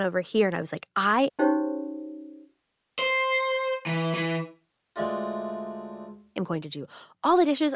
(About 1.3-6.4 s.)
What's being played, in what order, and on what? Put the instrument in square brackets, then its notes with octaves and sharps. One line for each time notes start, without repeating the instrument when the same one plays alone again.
[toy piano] C#4 D#4 F#4 G4 C5 C#5
[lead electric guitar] C5
E3
E3
[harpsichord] D2 G#3 A3 D4 F4